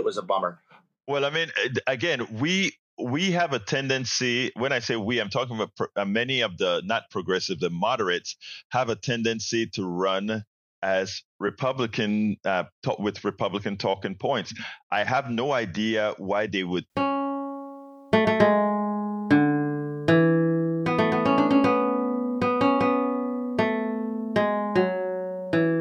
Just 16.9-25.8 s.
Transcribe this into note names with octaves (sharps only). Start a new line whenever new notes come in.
C#4
A3
A3
G#3
D3
E3
B3
A3
B3
C#4
D4
C#4
B3
B3
C#4
B3
A3
G#3
F#3
E3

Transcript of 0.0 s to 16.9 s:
was a bummer. Well, I mean, again, we we have a tendency. When I say we, I'm talking about pro, uh, many of the not progressive, the moderates have a tendency to run as Republican uh, talk, with Republican talking points. I have no idea why they would